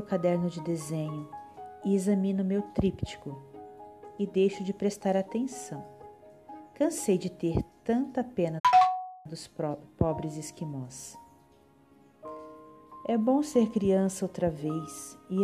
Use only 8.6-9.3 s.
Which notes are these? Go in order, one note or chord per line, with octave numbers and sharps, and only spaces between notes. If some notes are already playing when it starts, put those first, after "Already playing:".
B5
F#5
C#6